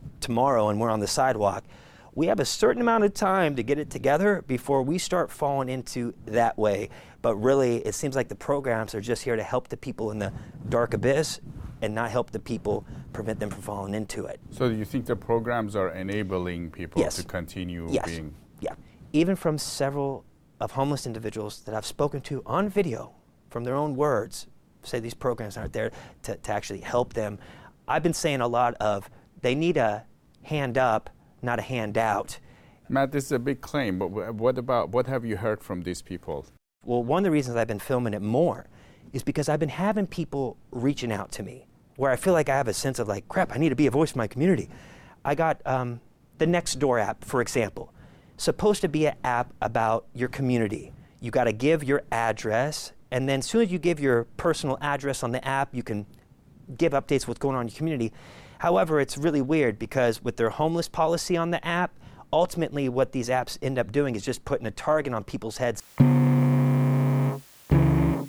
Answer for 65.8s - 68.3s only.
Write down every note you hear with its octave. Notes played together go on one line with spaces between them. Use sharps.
C#3 B3
C#2 C#3 E3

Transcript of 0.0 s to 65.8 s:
tomorrow and we're on the sidewalk, we have a certain amount of time to get it together before we start falling into that way. But really, it seems like the programs are just here to help the people in the dark abyss and not help the people, prevent them from falling into it. So you think the programs are enabling people yes. to continue yes. being? Yeah. Even from several of homeless individuals that I've spoken to on video, from their own words, say these programs aren't there to, to actually help them. I've been saying a lot of they need a hand up, not a handout. Matt, this is a big claim, but what about what have you heard from these people? Well, one of the reasons I've been filming it more is because I've been having people reaching out to me where I feel like I have a sense of like, crap, I need to be a voice in my community. I got um, the Nextdoor app, for example, supposed to be an app about your community. You got to give your address, and then as soon as you give your personal address on the app, you can give updates what's going on in your community. However, it's really weird because with their homeless policy on the app, ultimately what these apps end up doing is just putting a target on people's heads,